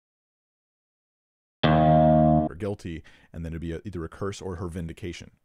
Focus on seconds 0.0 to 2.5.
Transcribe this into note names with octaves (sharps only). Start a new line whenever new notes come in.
D#2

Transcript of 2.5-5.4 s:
or guilty, and then to be a, either a curse or her vindication,